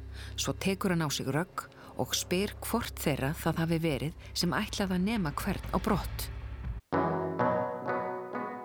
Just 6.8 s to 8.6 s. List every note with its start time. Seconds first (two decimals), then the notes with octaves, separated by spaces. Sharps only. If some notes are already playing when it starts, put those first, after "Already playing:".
6.93 F#2 E3 G#3
7.39 B2 F#3 B3
7.86 B2 F#3 B3
8.33 G#3 B3 F#4